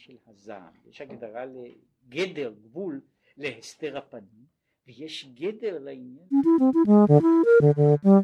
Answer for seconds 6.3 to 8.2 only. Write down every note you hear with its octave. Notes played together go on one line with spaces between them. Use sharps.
C#4
E4
C4
E4
G#3
D3
E4
A#4
D3
D3
G3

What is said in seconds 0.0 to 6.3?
של הזעם, יש הגדרה לגדר, גבול להסתר הפנים, ויש גדר לעניין